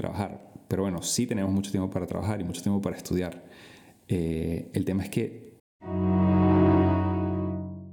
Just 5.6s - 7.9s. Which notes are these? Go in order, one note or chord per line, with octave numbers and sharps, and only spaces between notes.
F#2 C#3 D#4 E4 F#4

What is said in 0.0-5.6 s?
trabajar, pero bueno, sí tenemos mucho tiempo para trabajar y mucho tiempo para estudiar. Eh, el tema es que